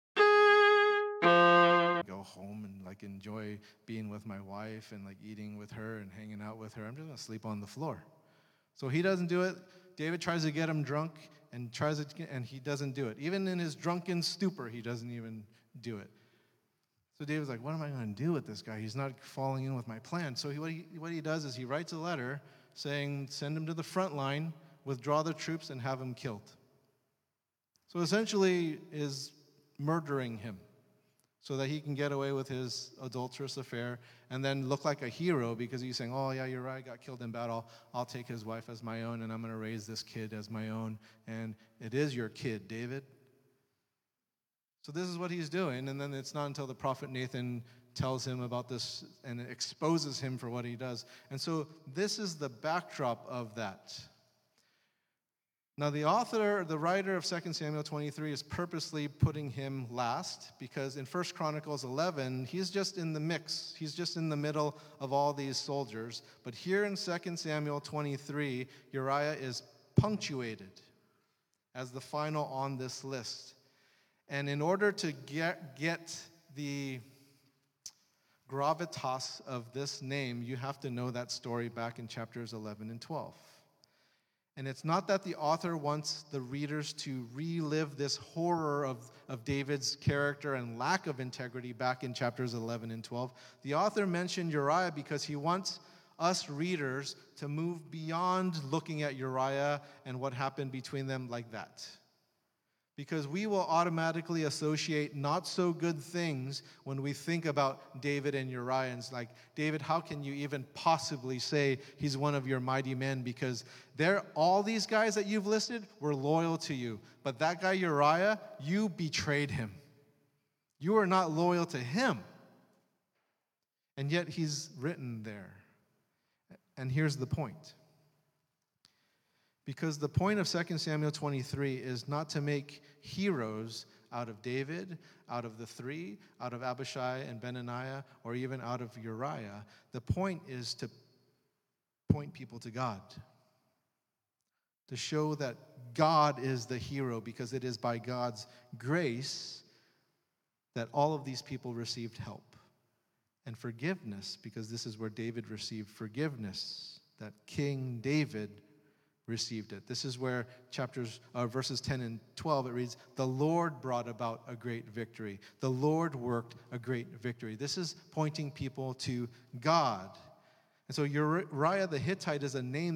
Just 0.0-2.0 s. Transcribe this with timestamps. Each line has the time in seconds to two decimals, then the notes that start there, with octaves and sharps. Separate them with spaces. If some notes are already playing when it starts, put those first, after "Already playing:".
0.16 G#4
1.22 F3